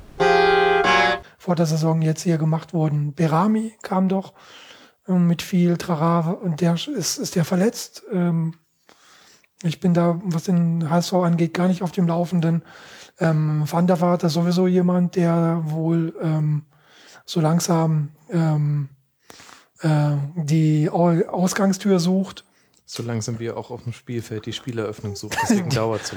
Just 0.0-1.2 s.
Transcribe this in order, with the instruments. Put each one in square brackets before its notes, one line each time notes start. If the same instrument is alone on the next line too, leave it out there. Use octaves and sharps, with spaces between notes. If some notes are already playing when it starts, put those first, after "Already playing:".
[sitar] F3 [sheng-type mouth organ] G4 G#4
[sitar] A#2 F#3 G3 [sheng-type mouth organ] G#5